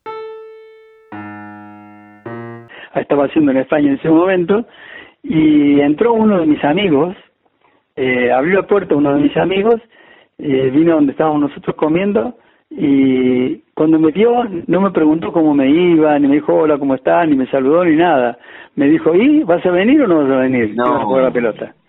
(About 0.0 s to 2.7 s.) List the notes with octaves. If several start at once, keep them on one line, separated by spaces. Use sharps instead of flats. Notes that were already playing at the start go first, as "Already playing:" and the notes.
A4
G#2
A#2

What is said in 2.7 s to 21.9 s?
estaba haciendo en España en ese momento, y entró uno de mis amigos, eh, abrió la puerta uno de mis amigos, eh, vino donde estábamos nosotros comiendo, y cuando me vio no me preguntó cómo me iba, ni me dijo hola, ¿cómo estás? Ni me saludó, ni nada. Me dijo, ¿y vas a venir o no vas a venir? No. A jugar la pelota.